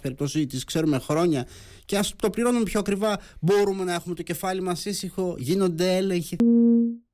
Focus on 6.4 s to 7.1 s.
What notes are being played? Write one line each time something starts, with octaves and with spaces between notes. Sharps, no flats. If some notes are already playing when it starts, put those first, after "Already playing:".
Already playing: A#3